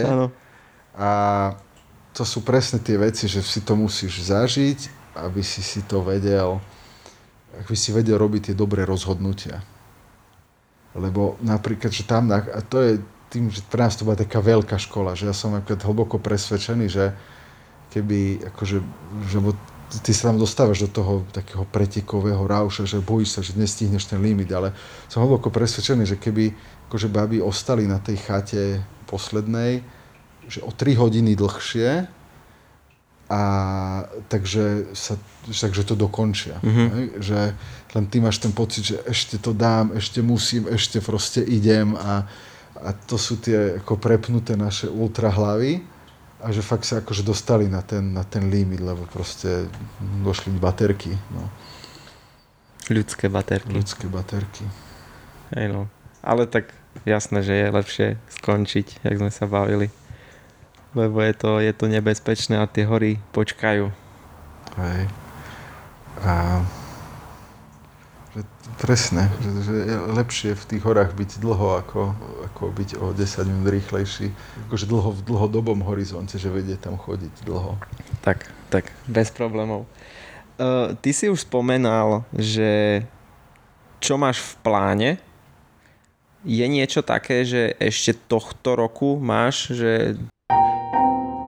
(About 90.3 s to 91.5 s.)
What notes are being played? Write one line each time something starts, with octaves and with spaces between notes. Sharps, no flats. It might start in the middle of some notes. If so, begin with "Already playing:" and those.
A#2 G5 A#5
C4 G5 A#5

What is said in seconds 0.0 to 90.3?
Ano. A to sú presne tie veci, že si to musíš zažiť, aby si si to vedel, aby si vedel robiť tie dobré rozhodnutia. Lebo napríklad, že tam, a to je tým, že pre nás to bola taká veľká škola, že ja som napríklad hlboko presvedčený, že keby, akože, že ty sa tam dostávaš do toho takého pretekového rauša, že bojíš sa, že nestihneš ten limit, ale som hlboko presvedčený, že keby akože baby ostali na tej chate poslednej, že o 3 hodiny dlhšie, a takže, sa, takže to dokončia. Mm-hmm. Že len ty máš ten pocit, že ešte to dám, ešte musím, ešte proste idem a, a to sú tie ako prepnuté naše ultrahlavy a že fakt sa akože dostali na ten, na ten limit, lebo proste došli baterky. No. Ľudské baterky. Ľudské baterky. Hej no. Ale tak jasné, že je lepšie skončiť, jak sme sa bavili. Lebo je to, je to nebezpečné a tie hory počkajú. Hej. A presne, že, je lepšie v tých horách byť dlho, ako, ako byť o 10 minút rýchlejší. Akože dlho v dlhodobom horizonte, že vedie tam chodiť dlho. Tak, tak, bez problémov. Uh, ty si už spomenal, že čo máš v pláne je niečo také, že ešte tohto roku máš, že